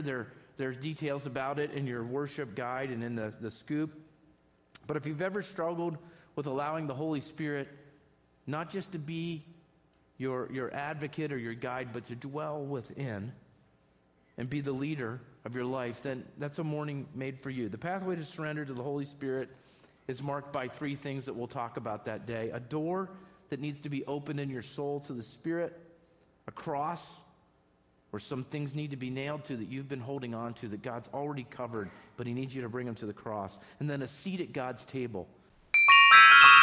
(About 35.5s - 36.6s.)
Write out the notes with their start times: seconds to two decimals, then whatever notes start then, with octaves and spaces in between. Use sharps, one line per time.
35.74 D7
35.88 C#6 A#6 D7 F7
36.11 E6 G6 G#6 B6 C#7 D#7
36.28 F6 D#7
36.40 C#6 D#6 E7 G7